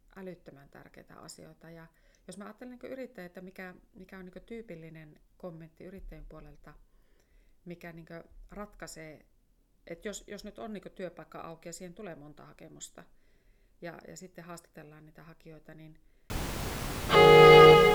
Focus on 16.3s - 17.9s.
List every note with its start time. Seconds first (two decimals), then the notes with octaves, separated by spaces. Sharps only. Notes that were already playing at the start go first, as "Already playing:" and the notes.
17.10 D#3 F#3 G#4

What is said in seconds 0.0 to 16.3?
älyttömän tärkeitä asioita. Ja jos mä ajattelen niin yrittäjä, että mikä, mikä on niin tyypillinen kommentti yrittäjän puolelta, mikä niin ratkaisee, että jos, jos nyt on niin työpaikka auki ja siihen tulee monta hakemusta ja, ja sitten haastatellaan niitä hakijoita, niin,